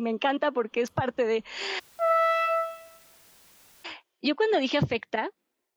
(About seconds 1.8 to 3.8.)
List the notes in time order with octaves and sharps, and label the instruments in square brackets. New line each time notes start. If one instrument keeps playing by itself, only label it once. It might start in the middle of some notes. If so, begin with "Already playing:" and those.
[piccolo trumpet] E5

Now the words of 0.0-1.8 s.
me encanta porque es parte de.